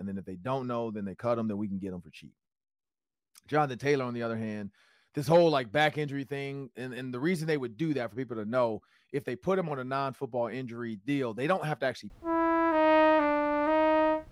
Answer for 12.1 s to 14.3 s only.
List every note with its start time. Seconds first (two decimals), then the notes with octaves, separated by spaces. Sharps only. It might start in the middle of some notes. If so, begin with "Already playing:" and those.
12.25 E4
12.72 D#4
13.19 D4
13.67 D#4